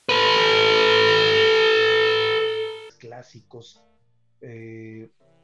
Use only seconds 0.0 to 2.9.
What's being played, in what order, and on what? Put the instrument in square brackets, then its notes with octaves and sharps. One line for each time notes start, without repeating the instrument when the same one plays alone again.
[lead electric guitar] A4 B4